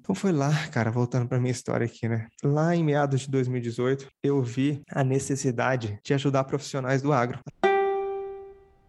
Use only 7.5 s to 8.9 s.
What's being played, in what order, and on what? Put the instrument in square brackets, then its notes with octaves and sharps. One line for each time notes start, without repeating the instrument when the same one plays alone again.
[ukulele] G4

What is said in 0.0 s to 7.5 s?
Então foi lá, cara, voltando para minha história aqui, né? Lá em meados de 2018, eu vi a necessidade de ajudar profissionais do agro a